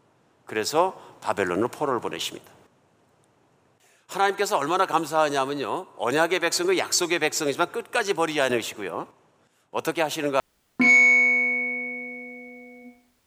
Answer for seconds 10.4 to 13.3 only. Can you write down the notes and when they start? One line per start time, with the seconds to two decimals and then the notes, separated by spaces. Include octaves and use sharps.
10.80 B3 C#7 D7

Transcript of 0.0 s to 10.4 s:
그래서 바벨론으로 포로를 보내십니다. 하나님께서 얼마나 감사하냐면요. 언약의 백성과 약속의 백성이지만 끝까지 버리지 않으시고요. 어떻게 하시는가